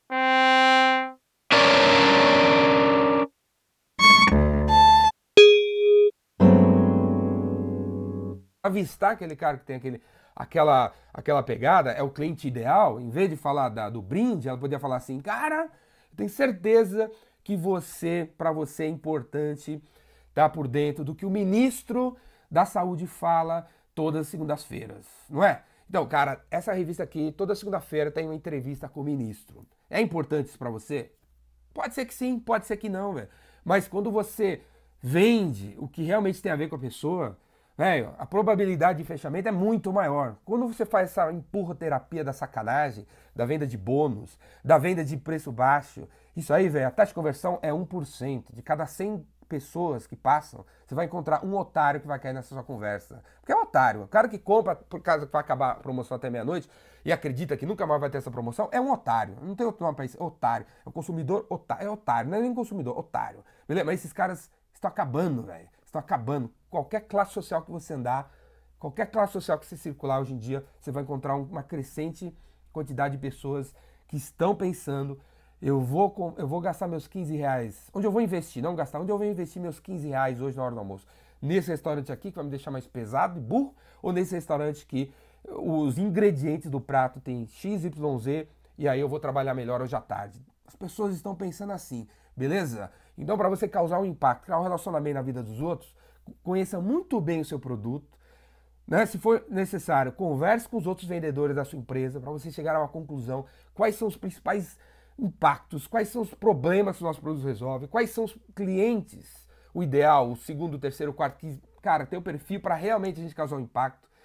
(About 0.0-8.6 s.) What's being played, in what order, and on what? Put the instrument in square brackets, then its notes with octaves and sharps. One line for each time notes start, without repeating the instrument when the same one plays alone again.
[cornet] C4
[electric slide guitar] C#4 D4 A#4 C#5 D5
[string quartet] C#6
D2
A5
[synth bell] G#4
[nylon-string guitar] G2 F#3 G#3 A3 B3 C4